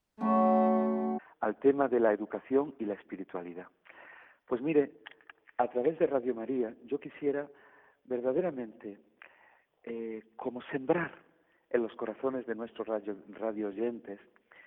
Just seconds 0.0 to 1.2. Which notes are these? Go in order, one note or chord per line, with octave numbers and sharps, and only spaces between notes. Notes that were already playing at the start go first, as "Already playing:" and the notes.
F#2 C#3 F#3 A3